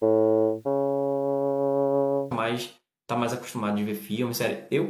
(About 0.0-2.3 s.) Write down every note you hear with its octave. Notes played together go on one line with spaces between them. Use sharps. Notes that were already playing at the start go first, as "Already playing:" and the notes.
A2
C#3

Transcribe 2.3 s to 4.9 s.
mais, tá mais acostumado de ver filmes, sério. Eu